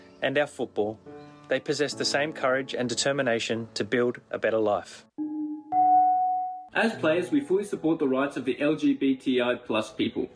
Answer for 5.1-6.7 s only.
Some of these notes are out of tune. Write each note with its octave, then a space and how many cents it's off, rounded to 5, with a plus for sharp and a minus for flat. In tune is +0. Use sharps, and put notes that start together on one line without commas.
D#4 -40
F#5 -5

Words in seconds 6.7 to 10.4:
As players, we fully support the rights of the LGBTI plus people.